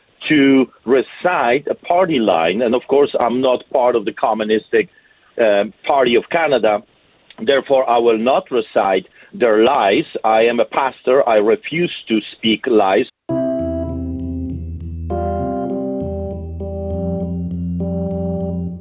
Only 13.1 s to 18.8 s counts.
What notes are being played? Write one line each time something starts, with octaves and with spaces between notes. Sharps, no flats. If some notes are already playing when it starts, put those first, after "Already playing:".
C3 E4
E2
C3
E2
E2
E2
G3 F4
C3
G3
E2
E2
G3
F2
F2
F2
G3
F2
F2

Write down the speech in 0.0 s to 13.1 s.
to recite a party line. And of course, I'm not part of the Communistic uh, Party of Canada. Therefore, I will not recite their lies. I am a pastor. I refuse to speak lies.